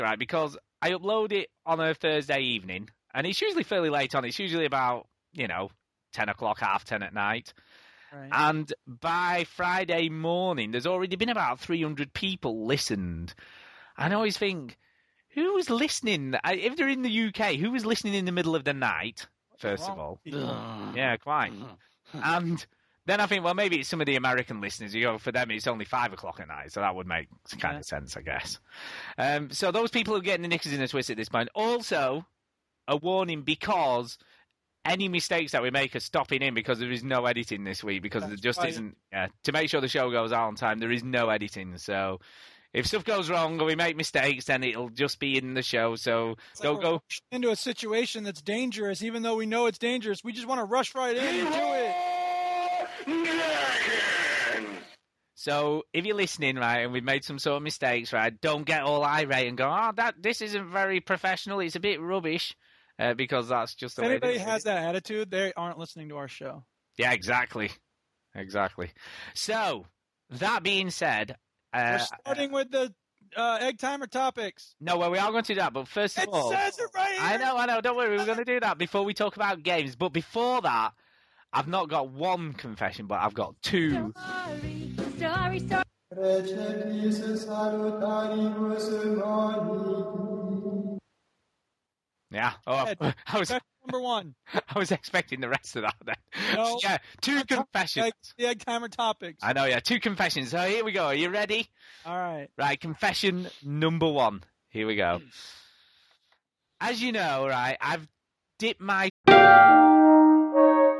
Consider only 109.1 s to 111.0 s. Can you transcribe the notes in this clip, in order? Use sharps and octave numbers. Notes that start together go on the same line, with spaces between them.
B1 A#2 G4 F5
D#4
D#4 C#5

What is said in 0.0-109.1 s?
right? Because I upload it on a Thursday evening, and it's usually fairly late on. It's usually about you know ten o'clock, half ten at night. Right. And by Friday morning, there's already been about 300 people listened. And I always think, who was listening? If they're in the UK, who was listening in the middle of the night, first of all? Yeah, quite. and then I think, well, maybe it's some of the American listeners. You know, for them, it's only five o'clock at night, so that would make kind Yeah. of sense, I guess. Um, so those people who are getting the knickers in a twist at this point, also a warning because any mistakes that we make are stopping in because there is no editing this week because there just right. isn't. Yeah, to make sure the show goes out on time, there is no editing. So if stuff goes wrong or we make mistakes, then it'll just be in the show. So It's like go into a situation that's dangerous, even though we know it's dangerous. We just want to rush right in and do it. So if you're listening, right, and we've made some sort of mistakes, right, don't get all irate and go, oh, that this isn't very professional. It's a bit rubbish. Uh, because that's just the If way it anybody has that attitude, they aren't listening to our show. Yeah, exactly. Exactly. So, that being said, We're uh, starting with the uh, egg timer topics. no, well, we are going to do that. But first of It all, says it right here. I know, I know. Don't worry, we're going to do that before we talk about games. But before that, I've not got one confession, but I've got two. Story, story. Yeah. Oh, I was, number one. I was expecting the rest of that. Then. No. yeah, two confessions. Egg timer topics. I know. Yeah, two confessions. So here we go. Are you ready? All right. Right, confession number one. Here we go. As you know, right, I've dipped my